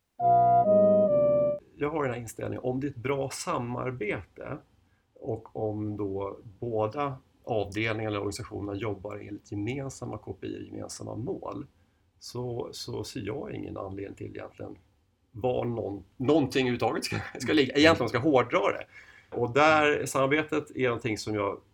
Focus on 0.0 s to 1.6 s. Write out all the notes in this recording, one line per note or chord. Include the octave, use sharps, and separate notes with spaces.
B1 B2 B3 F5
G#2 G3 B3 D#5
D2 C3 F3 B3 D5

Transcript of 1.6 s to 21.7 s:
jag har den här inställningen, om det är ett bra samarbete och om då båda avdelningarna eller organisationerna jobbar enligt gemensamma KPI, gemensamma mål, så, så ser jag ingen anledning till egentligen var någon, någonting överhuvudtaget ska, ska ligga. Egentligen ska hårdra det. Och där samarbetet är någonting som jag